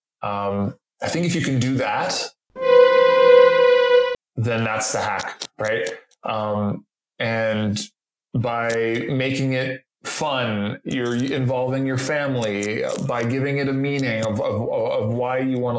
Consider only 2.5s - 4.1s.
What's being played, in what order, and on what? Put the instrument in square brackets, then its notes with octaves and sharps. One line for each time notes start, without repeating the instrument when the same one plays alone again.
[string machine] B4 [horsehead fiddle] C5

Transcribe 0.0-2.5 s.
Um, I think if you can do that,